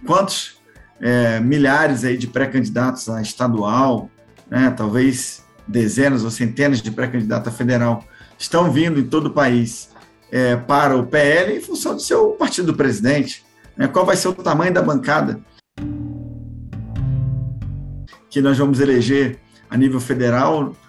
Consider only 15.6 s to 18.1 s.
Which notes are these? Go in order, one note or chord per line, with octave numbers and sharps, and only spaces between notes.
D#1 D4
A1
A1 C3
F#1